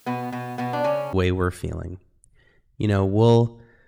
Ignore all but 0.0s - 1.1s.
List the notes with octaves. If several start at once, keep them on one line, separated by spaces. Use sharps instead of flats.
B2 B3
B2 B3
B2 B3
D4
C#3 C#4